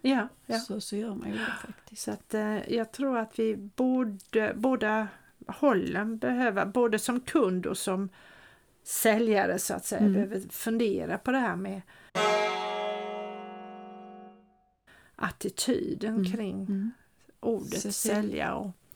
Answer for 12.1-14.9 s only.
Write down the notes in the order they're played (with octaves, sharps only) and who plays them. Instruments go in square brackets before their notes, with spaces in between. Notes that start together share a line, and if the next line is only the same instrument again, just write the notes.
[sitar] F#3 G#3 A#3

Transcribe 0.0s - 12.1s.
Ja, ja. Så, så gör man ju det faktiskt. Så att, eh, jag tror att vi borde, båda hållen behöver, både som kund och som säljare så att säga, mm. behöver fundera på det här med